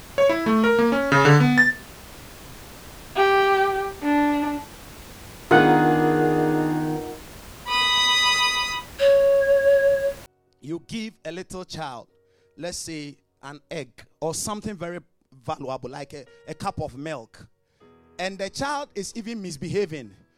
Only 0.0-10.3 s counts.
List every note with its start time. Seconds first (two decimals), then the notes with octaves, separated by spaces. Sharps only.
0.18 C#5
0.29 E4
0.46 A3
0.64 A#4
0.79 A#3
0.92 C#4
1.12 C#3
1.25 D3
1.40 B3
1.58 A6
3.16 G4
4.03 D4
5.51 D#3 B3 D4 D#4 F4 G#4 A#4 F#5
7.68 B5 D#6
8.99 C#5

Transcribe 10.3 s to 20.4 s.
you give a little child, let's say an egg or something very valuable, like a, a cup of milk, and the child is even misbehaving,